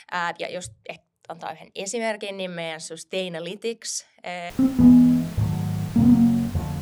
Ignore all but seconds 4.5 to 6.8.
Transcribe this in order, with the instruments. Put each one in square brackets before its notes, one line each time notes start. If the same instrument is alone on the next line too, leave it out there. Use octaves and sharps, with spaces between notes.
[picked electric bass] C4
[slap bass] G2 E3 G#3 [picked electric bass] B3
[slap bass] G#2 D#3 F#3 A3
[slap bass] F#2 C#3 F#3 [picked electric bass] A#3
[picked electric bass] B3
A#3
[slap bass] F2 D3 F3 A3